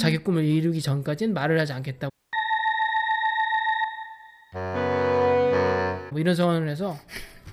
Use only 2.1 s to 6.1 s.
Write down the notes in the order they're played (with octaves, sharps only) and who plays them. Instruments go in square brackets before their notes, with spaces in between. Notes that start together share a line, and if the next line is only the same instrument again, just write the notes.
[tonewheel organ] A5 A#6
[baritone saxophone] F#2
[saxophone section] C#3 F#3 B3
[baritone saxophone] F#2